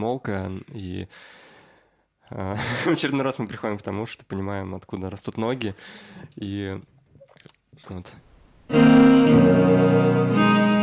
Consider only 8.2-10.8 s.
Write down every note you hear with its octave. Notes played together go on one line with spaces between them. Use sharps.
D#3 A#3 C4
F#2 B2 D#3
G#3 D#4